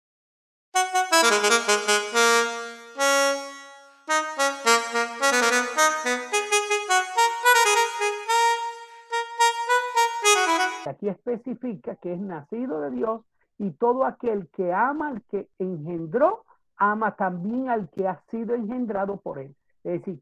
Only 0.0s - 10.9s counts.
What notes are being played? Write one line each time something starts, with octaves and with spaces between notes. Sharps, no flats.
F#4
F#4
E4
A#3
G#3
G#3
A#3
G#3
G#3
A#3
C#4
D#4
C#4
A#3
A#3
C#4
B3
A#3
B3
D#4
B3
G#4
G#4
G#4
F#4
A#4
B4
A#4
G#4
A#4
G#4
A#4
A#4
A#4
B4
A#4
G#4
F#4
E4
F#4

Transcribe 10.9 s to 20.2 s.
aquí especifica que es nacido de Dios, y todo aquel que ama al que engendró, ama también al que ha sido engendrado por él. Es decir,